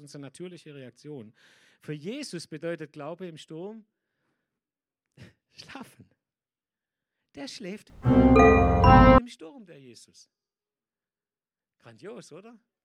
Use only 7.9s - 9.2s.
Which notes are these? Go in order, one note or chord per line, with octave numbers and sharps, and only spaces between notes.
C2 B2 C4
C2 F2 G#2 A4 F5
G#1 B2 C4 B5